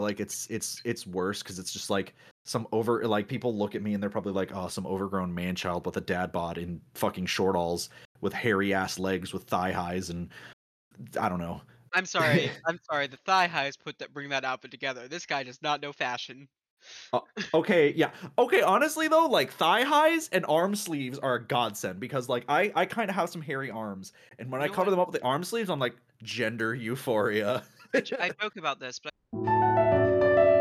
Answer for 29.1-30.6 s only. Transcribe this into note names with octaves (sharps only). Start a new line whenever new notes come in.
A2 F#3
A5
F#5
E5
F#2 F#3 D5
D5
E5